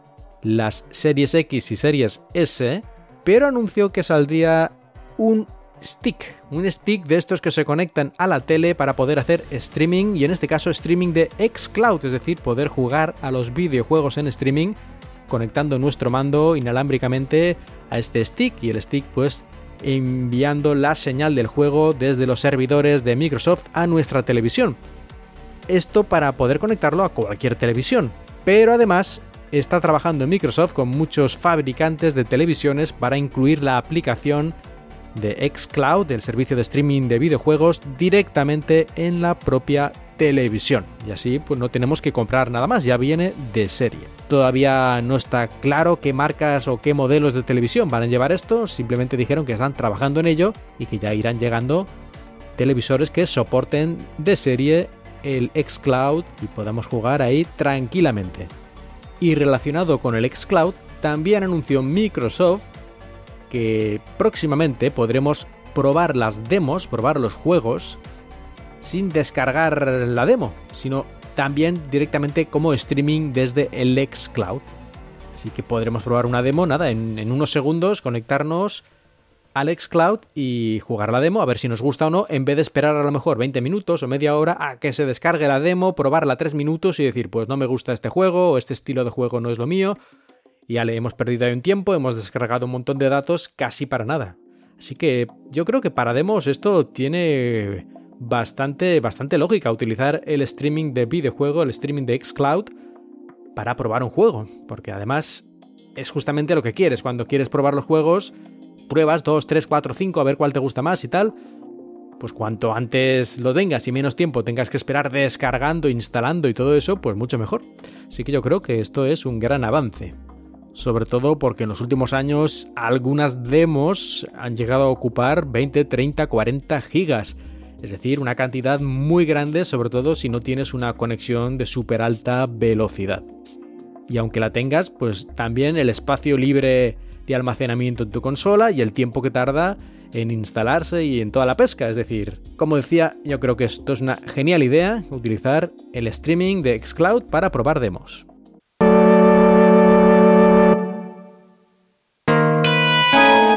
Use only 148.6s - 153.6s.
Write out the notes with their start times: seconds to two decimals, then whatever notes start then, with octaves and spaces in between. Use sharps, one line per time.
148.81 F#3 A3 A4 D5
152.28 D#3 A#3 C5
152.65 B4
153.13 A3 A#3 C#4 D#4 G#5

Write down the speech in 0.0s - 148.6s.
las series X y series S, pero anunció que saldría un stick, un stick de estos que se conectan a la tele para poder hacer streaming y en este caso streaming de xCloud, es decir, poder jugar a los videojuegos en streaming conectando nuestro mando inalámbricamente a este stick y el stick pues enviando la señal del juego desde los servidores de Microsoft a nuestra televisión. Esto para poder conectarlo a cualquier televisión. Pero además está trabajando Microsoft con muchos fabricantes de televisiones para incluir la aplicación de xCloud, el servicio de streaming de videojuegos, directamente en la propia televisión. Y así pues no tenemos que comprar nada más, ya viene de serie. Todavía no está claro qué marcas o qué modelos de televisión van a llevar esto, simplemente dijeron que están trabajando en ello y que ya irán llegando televisores que soporten de serie el xCloud y podamos jugar ahí tranquilamente. Y relacionado con el xCloud, también anunció Microsoft que próximamente podremos probar las demos, probar los juegos, sin descargar la demo, sino también directamente como streaming desde el xCloud. Así que podremos probar una demo, nada, en, unos segundos conectarnos al xCloud y jugar la demo, a ver si nos gusta o no, en vez de esperar a lo mejor 20 minutos o media hora a que se descargue la demo, probarla 3 minutos y decir, pues no me gusta este juego o este estilo de juego no es lo mío. Y ya le hemos perdido ahí un tiempo, hemos descargado un montón de datos casi para nada. Así que yo creo que para demos esto tiene bastante, bastante lógica utilizar el streaming de videojuego, el streaming de xCloud, para probar un juego. Porque además es justamente lo que quieres. Cuando quieres probar los juegos, pruebas 2, 3, 4, 5, a ver cuál te gusta más y tal. Pues cuanto antes lo tengas y menos tiempo tengas que esperar descargando, instalando y todo eso, pues mucho mejor. Así que yo creo que esto es un gran avance. Sobre todo porque en los últimos años algunas demos han llegado a ocupar 20, 30, 40 gigas es decir, una cantidad muy grande, sobre todo si no tienes una conexión de súper alta velocidad. Y aunque la tengas, pues también el espacio libre de almacenamiento en tu consola y el tiempo que tarda en instalarse y en toda la pesca. Es decir, como decía, yo creo que esto es una genial idea, utilizar el streaming de Xcloud para probar demos.